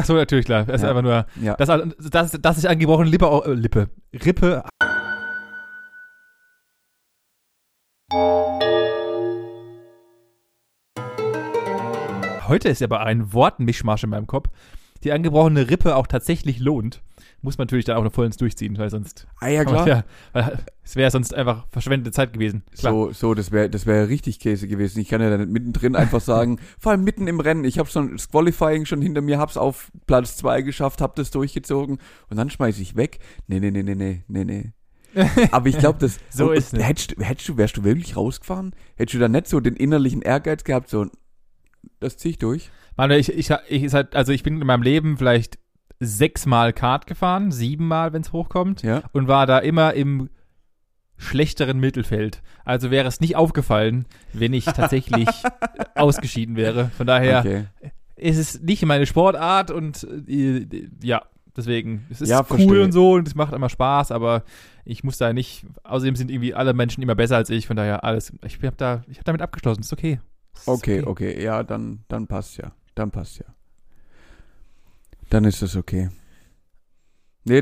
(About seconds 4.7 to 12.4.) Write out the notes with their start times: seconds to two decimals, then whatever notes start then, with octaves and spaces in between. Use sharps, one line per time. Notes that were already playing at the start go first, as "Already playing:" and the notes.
4.81 F#6
8.11 F2 G#5
8.61 A#2 A4 D#5
10.96 B2
11.18 A4
11.34 D#4
11.54 A#4
11.66 G3
11.78 A#2
11.93 D3
12.09 G2
12.23 E5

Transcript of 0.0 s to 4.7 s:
so, natürlich, klar. Das ist Ja. einfach nur, Ja. das, das, dass ich angebrochene Lippe, äh, Lippe, Rippe,